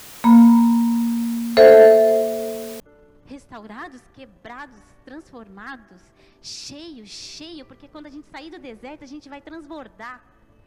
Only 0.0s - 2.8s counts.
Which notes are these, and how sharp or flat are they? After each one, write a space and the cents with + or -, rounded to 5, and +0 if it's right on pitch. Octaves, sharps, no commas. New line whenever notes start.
A#3 +0 B5 +0
A4 +0 C5 +0 E5 +0